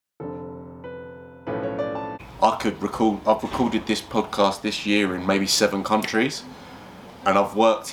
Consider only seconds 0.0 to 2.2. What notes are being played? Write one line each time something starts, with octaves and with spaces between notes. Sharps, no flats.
F1 F2 D3 A4
B4
B1 A2 F3 A3 C#4 B4
C#5
D5
A5